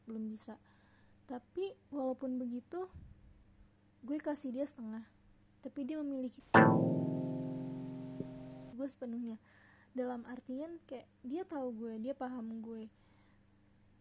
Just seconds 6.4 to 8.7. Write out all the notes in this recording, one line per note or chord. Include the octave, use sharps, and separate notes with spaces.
A#1 A2 C3 D#3 F3 A5